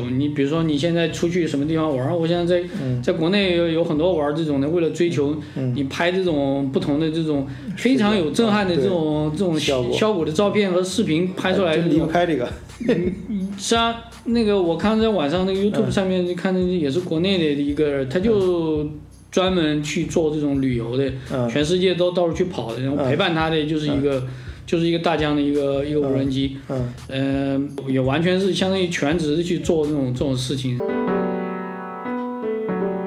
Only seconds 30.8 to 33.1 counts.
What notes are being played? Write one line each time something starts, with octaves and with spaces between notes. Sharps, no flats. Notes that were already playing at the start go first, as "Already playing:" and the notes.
Already playing: G3 A3
B3
A3
F#3
G3
B3
A3
F#3
G3